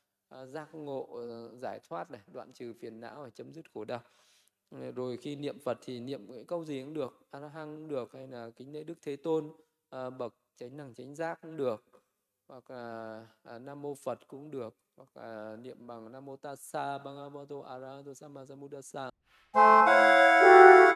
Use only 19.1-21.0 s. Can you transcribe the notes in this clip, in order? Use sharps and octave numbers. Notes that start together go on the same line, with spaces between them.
A3 C5 G#5
E4 C#5 F5 F#5
F#4 G4 A4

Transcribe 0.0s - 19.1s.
ờ, giác ngộ giải thoát này, đoạn trừ phiền não và chấm dứt khổ đau. Rồi khi niệm Phật thì niệm cái câu gì cũng được a la hăng cũng được, hay là kính lễ Đức Thế Tôn bậc chánh đẳng chánh giác cũng được, hoặc là nam mô Phật cũng được hoặc là niệm bằng nam mô tassa bhagavato arahato sammasambuddhassa